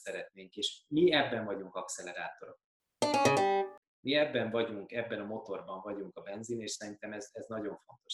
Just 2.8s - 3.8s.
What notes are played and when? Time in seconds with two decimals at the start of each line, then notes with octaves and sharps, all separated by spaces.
3.02 D4
3.14 C#4
3.25 C#3
3.37 G3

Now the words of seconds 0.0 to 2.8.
szeretnénk, és mi ebben vagyunk accelerátorok.